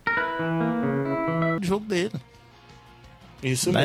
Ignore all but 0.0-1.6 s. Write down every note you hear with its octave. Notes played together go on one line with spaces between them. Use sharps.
A#4
E4 B4
E3
A#3
C#3
E4
E3
E5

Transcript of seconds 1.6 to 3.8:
do jogo dele. Isso né?